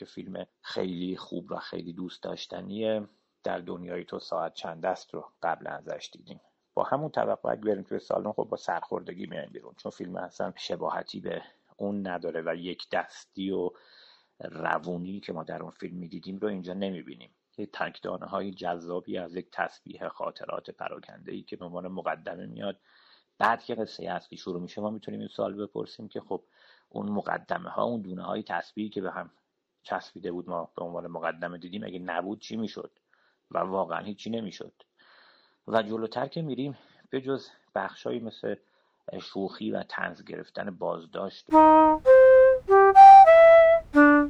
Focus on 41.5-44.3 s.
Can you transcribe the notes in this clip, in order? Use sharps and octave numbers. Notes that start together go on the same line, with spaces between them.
D#4
C5
G4
G5
E5
D4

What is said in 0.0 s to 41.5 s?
فیلم خیلی خوب و خیلی دوست داشتنیه در دنیای تو ساعت چند است رو قبل ازش دیدیم. با همون توقع اگه بریم توی سالن خب با سرخوردگی میایم بیرون چون فیلم اصلا شباهتی به اون نداره و یک دستی و روونی که ما در اون فیلم می‌دیدیم رو اینجا نمی‌بینیم. تکدانه های جذابی از یک تسبیح خاطرات پراکنده ای که به عنوان مقدمه میاد. بعد که قصه اصلی شروع میشه ما می‌تونیم این سوال بپرسیم که خب اون مقدمه ها اون دونه های تسبیحی که به هم چسبیده بود ما به عنوان مقدمه دیدیم اگه نبود چی می‌شد؟ و واقعا هیچی نمی‌شد. و جلوتر که میریم به جز بخشهایی مثل شوخی و تنز گرفتن بازداشت